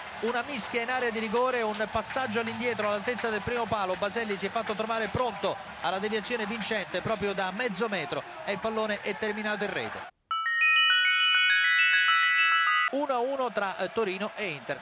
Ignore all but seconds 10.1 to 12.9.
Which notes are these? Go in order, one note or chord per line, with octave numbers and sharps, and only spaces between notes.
E6
A#6
D#7
F#7
F#6
C#7
F#7
F#6
G#6
B6
E7
G#6
E6
B6
E7
E6
D#6